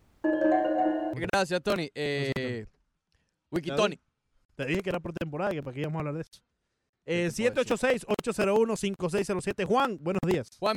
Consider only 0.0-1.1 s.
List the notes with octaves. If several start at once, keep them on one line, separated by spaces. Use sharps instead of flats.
D#4 D#5
D5
D#4 C#5 D#5
E5 F#5
C5
E5 F#5
D#4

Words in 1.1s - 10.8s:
tema? gracias, Tony. Eh, Wiki Tony. Te dije que era pretemporada y que para qué íbamos a hablar de eso. Eh, 786-801-5607. Juan, buenos días. Juan,